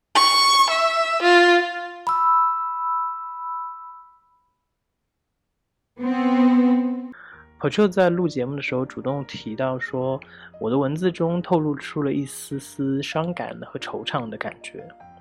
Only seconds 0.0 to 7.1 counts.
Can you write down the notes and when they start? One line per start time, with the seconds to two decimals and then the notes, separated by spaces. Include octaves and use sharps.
0.15 C#6
0.70 E5
1.22 F4
2.07 B5 E6
6.00 B3 C4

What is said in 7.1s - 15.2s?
我就在录节目的时候主动提到说，我的文字中透露出了一丝丝伤感和惆怅的感觉，